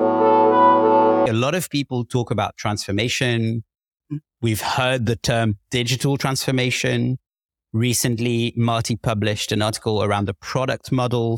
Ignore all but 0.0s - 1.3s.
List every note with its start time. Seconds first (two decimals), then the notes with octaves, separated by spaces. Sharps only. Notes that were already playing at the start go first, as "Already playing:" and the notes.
Already playing: A2 F#3 B3
0.19 A4
0.50 B4
0.82 A4